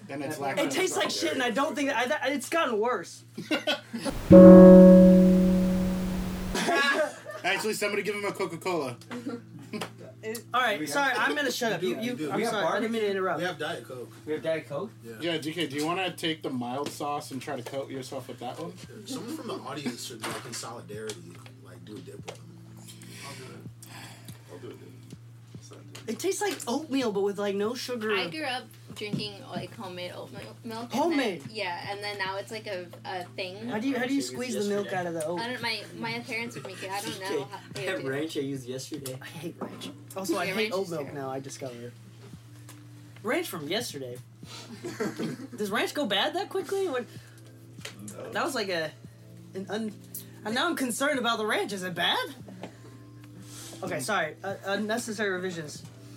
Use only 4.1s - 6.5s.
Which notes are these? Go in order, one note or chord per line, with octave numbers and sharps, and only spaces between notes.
F#3 E4 C#5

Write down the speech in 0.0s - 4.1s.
And it's It tastes like shit, and I don't think I, it's gotten worse.